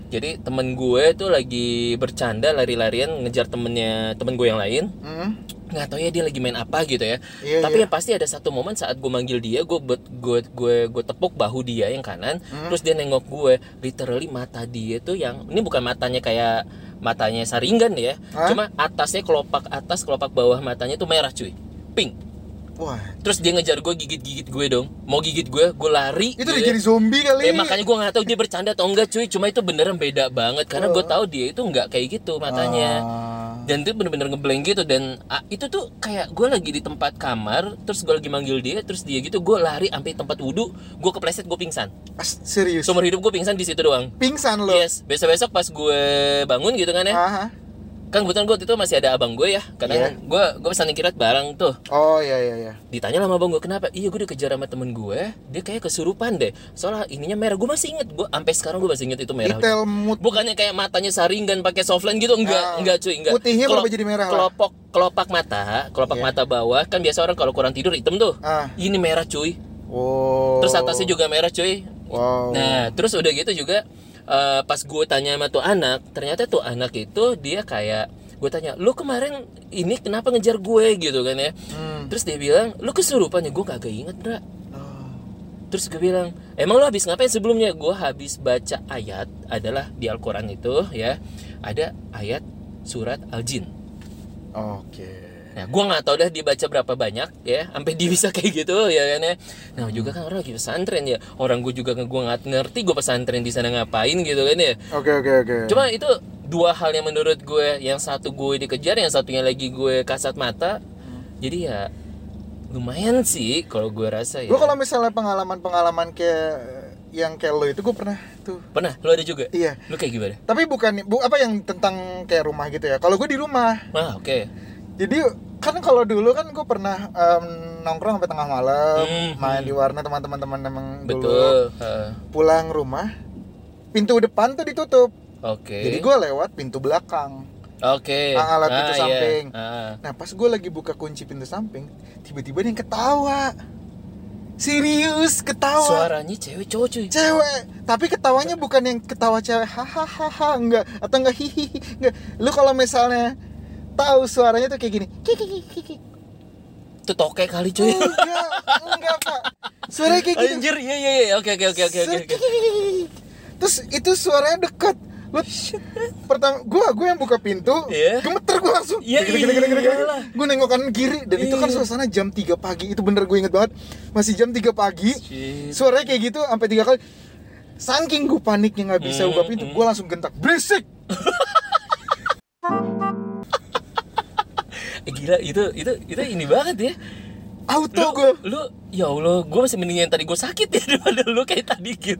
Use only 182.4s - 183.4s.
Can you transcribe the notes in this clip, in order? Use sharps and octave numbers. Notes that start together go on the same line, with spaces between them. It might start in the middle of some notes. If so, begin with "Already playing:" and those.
F4
A2 G3 A#3 G4
G4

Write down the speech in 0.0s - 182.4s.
Jadi temen gue tuh lagi bercanda lari-larian ngejar temennya temen gue yang lain. Mhm. Nggak tahu ya dia lagi main apa gitu ya. Iya, Tapi iya. yang pasti ada satu momen saat gue manggil dia gue gue gue gue tepuk bahu dia yang kanan. Hmm. Terus dia nengok gue. Literally mata dia tuh yang ini bukan matanya kayak matanya saringan ya. Hah? Cuma atasnya kelopak atas kelopak bawah matanya tuh merah cuy. Pink. Wah, Terus dia ngejar gue gigit-gigit gue dong. Mau gigit gue, gue lari. itu udah ya. jadi zombie kali. Eh makanya gue nggak tahu dia bercanda atau enggak cuy. Cuma itu beneran beda banget karena gue tahu dia itu nggak kayak gitu matanya. Ah. Dan itu bener-bener ngeblank gitu dan ah, itu tuh kayak gue lagi di tempat kamar, terus gue lagi manggil dia, terus dia gitu gue lari sampai tempat wudhu, gue kepleset gue pingsan. As- serius. Seumur hidup gue pingsan di situ doang. Pingsan lo. Yes, besok-besok pas gue bangun gitu kan ya, Aha. Kan kebetulan gue waktu itu masih ada abang gue ya, karena Iya. gue gue pesan kirat barang tuh. Oh iya iya iya. ditanya sama abang gue kenapa iya gue dikejar sama temen gue dia kayak kesurupan deh soalnya ininya merah gue masih inget gue sampai sekarang gue masih inget itu merah Detail mood bukannya kayak matanya saringan pakai softline gitu enggak Ah. enggak cuy enggak Putihnya Kelo- jadi merah lah. kelopak kelopak mata kelopak Iya. mata bawah kan biasa orang kalau kurang tidur hitam tuh Ah. ini merah cuy Oh. terus atasnya juga merah cuy Wow. nah terus udah gitu juga eh, pas gue tanya sama tuh anak ternyata tuh anak itu dia kayak gue tanya lu kemarin ini kenapa ngejar gue gitu kan ya Hmm. terus dia bilang lu kesurupan ya gue kagak inget bra Oh. terus gue bilang emang lu habis ngapain sebelumnya gue habis baca ayat adalah di Al-Quran itu ya ada ayat surat Al-Jin Oke. Nah, gue nggak tahu dah dibaca berapa banyak ya, sampai dia bisa kayak gitu ya kan ya. Nah, juga kan orang lagi pesantren ya, orang gue juga gue nggak ngerti gue pesantren di sana ngapain gitu kan ya. Oke oke oke. Cuma itu dua hal yang menurut gue, yang satu gue dikejar, yang satunya lagi gue kasat mata. Jadi ya lumayan sih kalau gue rasa ya. Gue kalau misalnya pengalaman-pengalaman kayak yang kayak lo itu gue pernah tuh. Pernah, lo ada juga? Iya. Lo kayak gimana? Tapi bukan bu apa yang tentang kayak rumah gitu ya. Kalau gue di rumah. Ah, oke. Jadi kan kalau dulu kan gue pernah em, nongkrong sampai tengah malam, Hmm, main di warnet teman-teman teman emang dulu. Betul. Ah, Pulang rumah, pintu depan tuh ditutup. Oke. Jadi gue lewat pintu belakang. Oke. Ah, alat pintu iya. samping. Ah. Nah pas gue lagi buka kunci pintu samping, tiba-tiba dia yang ketawa. Serius ketawa. Suaranya cewek cowok cuy. Cewek, tapi ketawanya bukan yang ketawa cewek hahaha enggak atau enggak hihihi enggak. Lu kalau misalnya tahu suaranya tuh kayak gini. Itu toke kali cuy. Enggak, enggak, Pak. Suaranya kayak gitu. Anjir, iya iya iya. Oke oke oke oke oke. Terus itu suaranya dekat. Lu pertama gua gua yang buka pintu, Iya. gemeter gua langsung. Iya, Gini, gini, gini, gini, gini. iyalah. Gua nengok kanan kiri dan itu kan Iya. suasana jam 3 pagi. Itu bener gue inget banget. Masih jam 3 pagi. Shit. Suaranya kayak gitu sampai tiga kali. Saking gue paniknya nggak bisa Hmm, buka pintu, hmm. gue langsung gentak berisik.